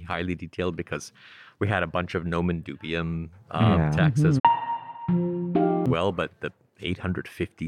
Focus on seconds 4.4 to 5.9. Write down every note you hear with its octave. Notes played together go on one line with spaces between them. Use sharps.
A#5
F3
D#4 G4 F5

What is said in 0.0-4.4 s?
highly detailed because we had a bunch of nomen dubium um, Yeah. texts as